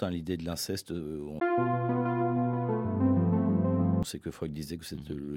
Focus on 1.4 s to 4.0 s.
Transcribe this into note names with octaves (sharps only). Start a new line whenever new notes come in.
F4
B2
B2
B3
F4
B2
B2
B3
A3
G2
C4
F3
A3
G2
C4
F3